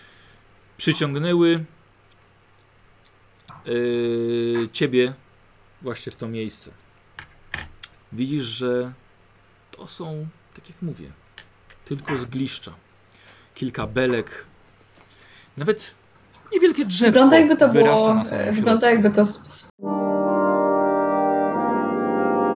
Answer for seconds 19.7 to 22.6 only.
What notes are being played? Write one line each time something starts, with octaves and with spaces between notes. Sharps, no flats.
G2 D#3 G3 A#3 D4
F4
G4
G#1 G2 F3 A#3
G4